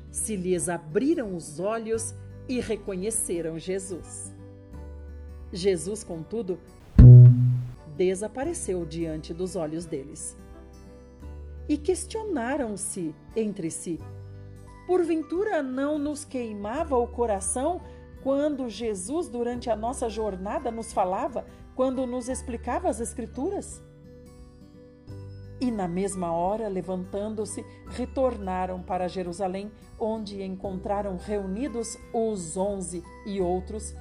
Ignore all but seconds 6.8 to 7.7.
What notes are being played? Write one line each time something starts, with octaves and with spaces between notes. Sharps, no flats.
B2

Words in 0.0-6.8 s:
se lhes abriram os olhos e reconheceram Jesus. Jesus, contudo,